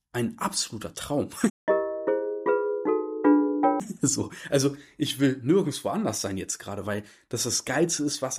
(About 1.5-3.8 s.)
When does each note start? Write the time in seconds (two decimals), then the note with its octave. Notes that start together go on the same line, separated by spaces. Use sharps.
1.68 E4 G4 A#4 D#5
2.07 E4 G#4 C5
2.46 F4 G#4 B4
2.85 D#4 F#4 A4
3.24 D4 F4 G#4 B4
3.63 F4 A#4 C#5 G5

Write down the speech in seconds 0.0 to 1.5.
ein absoluter Traum.